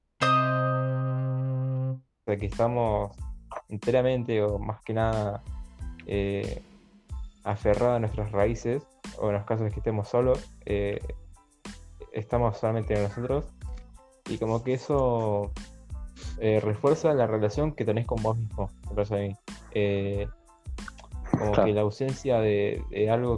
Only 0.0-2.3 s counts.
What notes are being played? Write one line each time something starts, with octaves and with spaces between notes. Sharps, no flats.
C3 C5 D#5 D#6